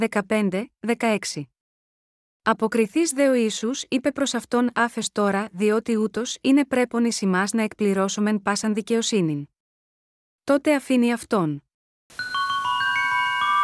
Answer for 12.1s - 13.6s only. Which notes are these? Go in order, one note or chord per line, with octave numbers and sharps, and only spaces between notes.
F#6
C#6
C#6
B5
G6
C#7
B5
C#7
D6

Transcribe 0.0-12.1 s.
15, 16. Αποκριθείς δε ο Ιησούς είπε προς αυτόν άφες τώρα, διότι ούτως είναι πρέπον εις να εκπληρώσομεν πάσαν δικαιοσύνην. Τότε αφήνει αυτόν.